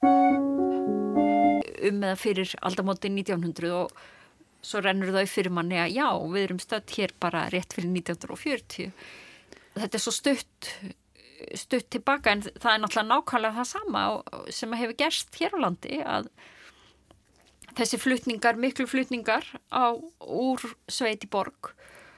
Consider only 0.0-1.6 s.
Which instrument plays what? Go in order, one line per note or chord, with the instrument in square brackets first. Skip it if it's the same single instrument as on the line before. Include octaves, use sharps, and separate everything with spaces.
[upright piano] C#4 [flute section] F#5
[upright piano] C#4
F#4
G#3
[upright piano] D4 [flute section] F5
[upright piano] D4